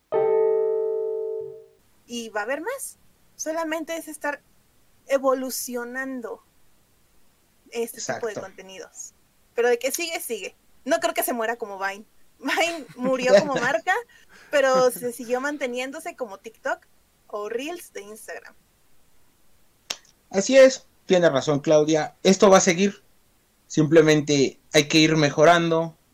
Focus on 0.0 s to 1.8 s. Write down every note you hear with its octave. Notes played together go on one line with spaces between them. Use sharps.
G4 A4 D#5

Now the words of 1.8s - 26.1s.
y va a haber más. Solamente es estar evolucionando este tipo de contenidos. Pero de que sigue, sigue. No creo que se muera como Vine. Vine murió como marca, pero se siguió manteniéndose como TikTok o Reels de Instagram. Así es, tiene razón Claudia. Esto va a seguir. Simplemente hay que ir mejorando